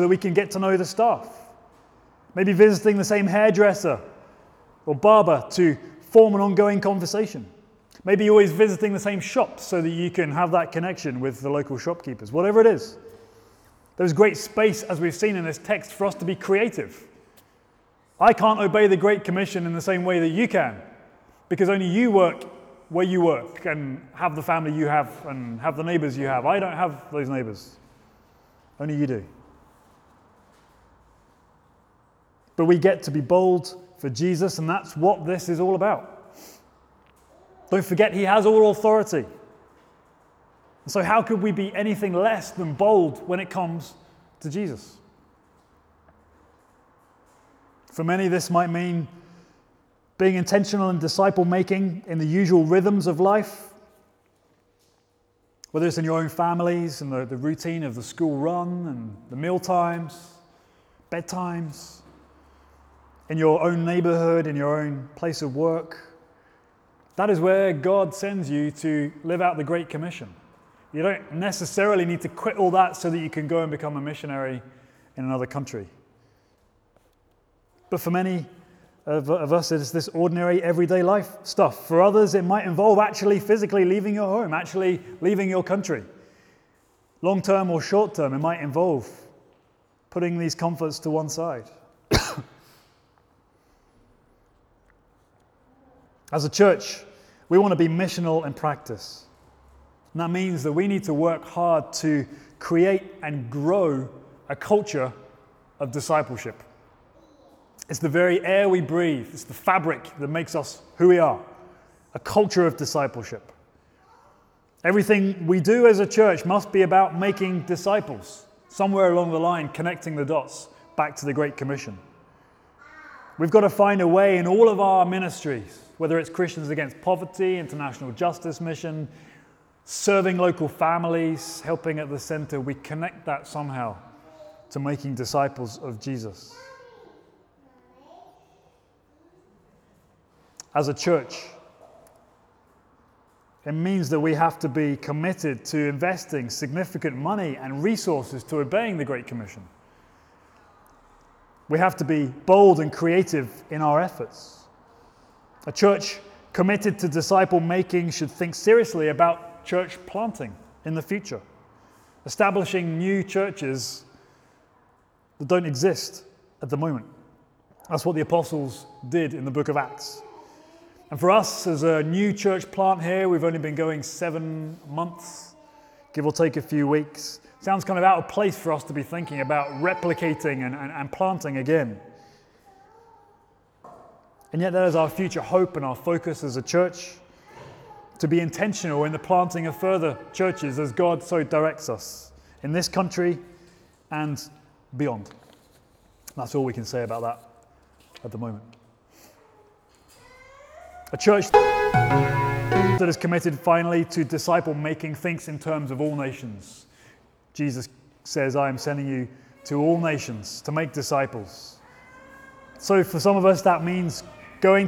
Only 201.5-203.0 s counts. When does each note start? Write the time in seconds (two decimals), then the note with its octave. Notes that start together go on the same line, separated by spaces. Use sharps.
201.54 G#4 B4 G#5
201.94 A#2 F#5
202.10 C#3
202.72 G3 F#4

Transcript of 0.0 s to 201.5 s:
that we can get to know the staff. Maybe visiting the same hairdresser or barber to form an ongoing conversation. Maybe always visiting the same shops so that you can have that connection with the local shopkeepers. Whatever it is. There's great space, as we've seen in this text, for us to be creative. I can't obey the Great Commission in the same way that you can, because only you work where you work and have the family you have and have the neighbors you have. I don't have those neighbors. Only you do. But we get to be bold for Jesus, and that's what this is all about. Don't forget, He has all authority. So, how could we be anything less than bold when it comes to Jesus? For many, this might mean being intentional in disciple making in the usual rhythms of life, whether it's in your own families and the, the routine of the school run and the meal times, bedtimes, in your own neighborhood, in your own place of work. That is where God sends you to live out the Great Commission. You don't necessarily need to quit all that so that you can go and become a missionary in another country. But for many, of, of us it's this ordinary everyday life stuff. For others, it might involve actually physically leaving your home, actually leaving your country. Long term or short term, it might involve putting these comforts to one side. As a church, we want to be missional in practice. And that means that we need to work hard to create and grow a culture of discipleship. It's the very air we breathe, it's the fabric that makes us who we are a culture of discipleship. Everything we do as a church must be about making disciples, somewhere along the line, connecting the dots back to the Great Commission. We've got to find a way in all of our ministries, whether it's Christians Against Poverty, International Justice Mission, serving local families, helping at the center, we connect that somehow to making disciples of Jesus. As a church. It means that we have to be committed to investing significant money and resources to obeying the Great Commission. We have to be bold and creative in our efforts. A church committed to disciple making should think seriously about church planting in the future, establishing new churches that don't exist at the moment. That's what the apostles did in the book of Acts. And for us, as a new church plant here, we've only been going seven months, give or take a few weeks. Sounds kind of out of place for us to be thinking about replicating and, and, and planting again. And yet, that is our future hope and our focus as a church to be intentional in the planting of further churches as God so directs us in this country and beyond. That's all we can say about that at the moment. A church